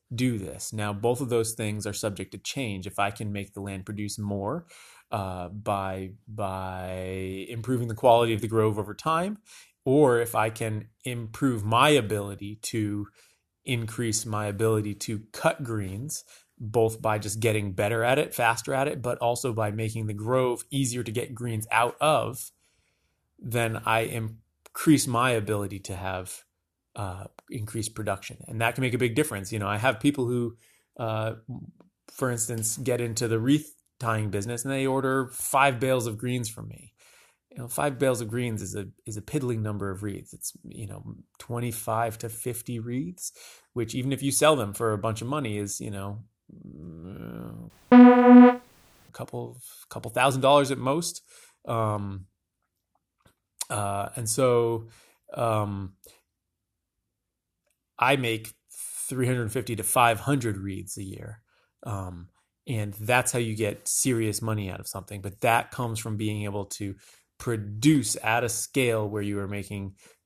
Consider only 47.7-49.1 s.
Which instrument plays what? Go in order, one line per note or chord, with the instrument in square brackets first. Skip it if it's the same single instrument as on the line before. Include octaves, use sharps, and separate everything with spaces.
[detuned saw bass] B3